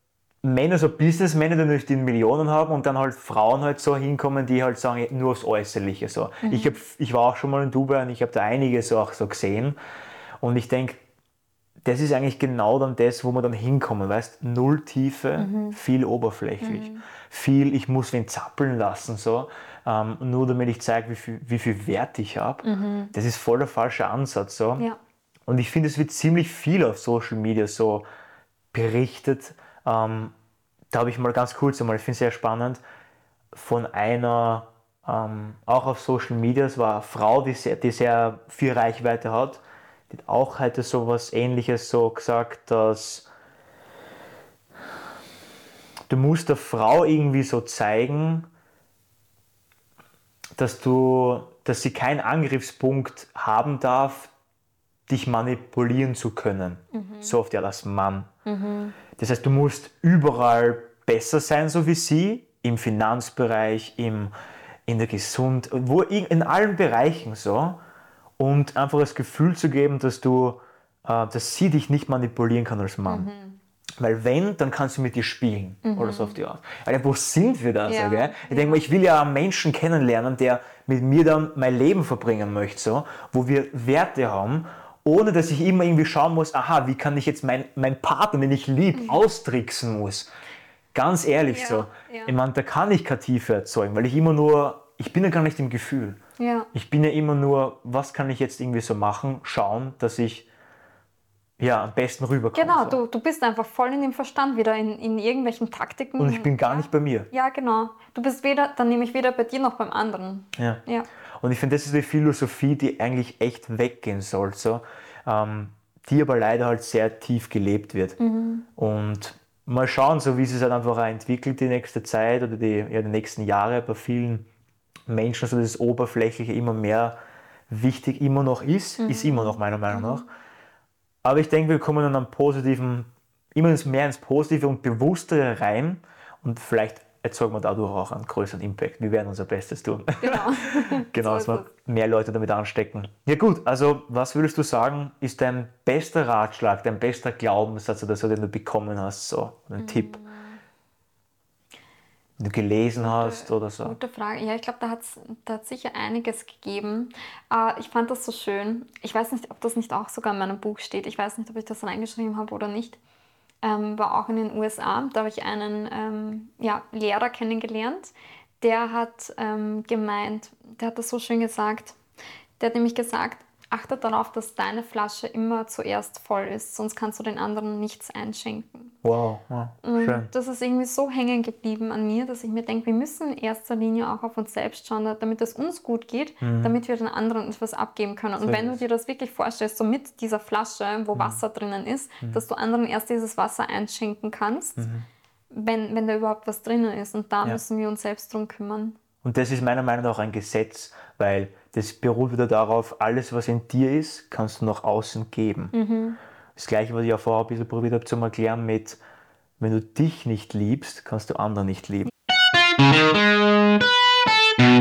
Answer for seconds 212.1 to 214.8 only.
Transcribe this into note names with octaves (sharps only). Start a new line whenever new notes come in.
F#5
F4
C#3
D#3
G#3
B4
A4
B2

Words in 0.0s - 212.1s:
Männer, so Businessmänner, die natürlich die Millionen haben und dann halt Frauen halt so hinkommen, die halt sagen, nur aufs Äußerliche so. Mhm. Ich, hab, ich war auch schon mal in Dubai und ich habe da einige so auch so gesehen und ich denke, das ist eigentlich genau dann das, wo wir dann hinkommen, weißt, null Tiefe, mhm. viel oberflächlich, mhm. viel, ich muss wen zappeln lassen, so, ähm, nur damit ich zeige, wie viel, wie viel Wert ich habe. Mhm. Das ist voll der falsche Ansatz, so. Ja. Und ich finde, es wird ziemlich viel auf Social Media so berichtet. Ähm, da habe ich mal ganz kurz einmal, ich finde es sehr spannend, von einer, ähm, auch auf Social Media, es war eine Frau, die sehr, die sehr viel Reichweite hat, auch heute so was ähnliches so gesagt, dass du musst der Frau irgendwie so zeigen, dass du, dass sie keinen Angriffspunkt haben darf, dich manipulieren zu können. Mhm. So oft ja das Mann. Mhm. Das heißt, du musst überall besser sein, so wie sie, im Finanzbereich, im, in der Gesund, wo, in allen Bereichen so. Und einfach das Gefühl zu geben, dass du, äh, dass sie dich nicht manipulieren kann als Mann. Mhm. Weil wenn, dann kannst du mit dir spielen mhm. oder so auf die Art. Also, wo sind wir da? Ja. So, gell? Ich denke mal, ich will ja einen Menschen kennenlernen, der mit mir dann mein Leben verbringen möchte, so, wo wir Werte haben ohne dass ich immer irgendwie schauen muss, aha, wie kann ich jetzt meinen mein Partner, den ich lieb, mhm. austricksen muss. Ganz ehrlich ja, so. Ja. Ich meine, da kann ich keine Tiefe erzeugen, weil ich immer nur, ich bin ja gar nicht im Gefühl. Ja. Ich bin ja immer nur, was kann ich jetzt irgendwie so machen, schauen, dass ich ja, am besten rüberkomme. Genau, so. du, du bist einfach voll in dem Verstand wieder, in, in irgendwelchen Taktiken. Und ich bin gar nicht bei mir. Ja, genau. Du bist weder, dann nehme ich weder bei dir noch beim anderen. Ja. ja. Und ich finde, das ist eine Philosophie, die eigentlich echt weggehen soll, so, ähm, die aber leider halt sehr tief gelebt wird. Mhm. Und mal schauen, so wie es sich halt einfach entwickelt die nächste Zeit oder die, ja, die nächsten Jahre bei vielen Menschen, so das Oberflächliche immer mehr wichtig immer noch ist, mhm. ist immer noch meiner Meinung nach. Mhm. Aber ich denke, wir kommen dann am positiven, immer mehr ins Positive und Bewusstere rein und vielleicht erzeugen wir dadurch auch einen größeren Impact. Wir werden unser Bestes tun. Genau. genau, dass wir mehr Leute damit anstecken. Ja gut, also was würdest du sagen, ist dein bester Ratschlag, dein bester Glaubenssatz oder so, den du bekommen hast, so ein mhm. Tipp? Du gelesen hast oder so? Gute Frage. Ja, ich glaube, da hat es da sicher einiges gegeben. Uh, ich fand das so schön. Ich weiß nicht, ob das nicht auch sogar in meinem Buch steht. Ich weiß nicht, ob ich das reingeschrieben habe oder nicht ähm, war auch in den USA. Da habe ich einen ähm, ja, Lehrer kennengelernt, der hat ähm, gemeint, der hat das so schön gesagt, der hat nämlich gesagt, achte darauf, dass deine Flasche immer zuerst voll ist, sonst kannst du den anderen nichts einschenken. Wow, wow schön. Das ist irgendwie so hängen geblieben an mir, dass ich mir denke, wir müssen in erster Linie auch auf uns selbst schauen, damit es uns gut geht, mhm. damit wir den anderen etwas abgeben können. Und wenn du dir das wirklich vorstellst, so mit dieser Flasche, wo mhm. Wasser drinnen ist, mhm. dass du anderen erst dieses Wasser einschenken kannst, mhm. wenn, wenn da überhaupt was drinnen ist. Und da ja. müssen wir uns selbst drum kümmern. Und das ist meiner Meinung nach ein Gesetz, weil das beruht wieder darauf, alles, was in dir ist, kannst du nach außen geben. Das gleiche, was ich ja vorher ein bisschen probiert habe zu erklären mit, wenn du dich nicht liebst, kannst du andere nicht lieben.